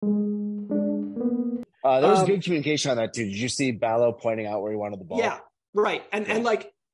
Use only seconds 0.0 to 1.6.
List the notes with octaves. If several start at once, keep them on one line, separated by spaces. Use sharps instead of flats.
G#3
G#3 D4
A#3 B3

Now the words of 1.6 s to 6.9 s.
Uh, there was Um, good communication on that too. Did you see Ballo pointing out where he wanted the ball? Yeah, right. And and like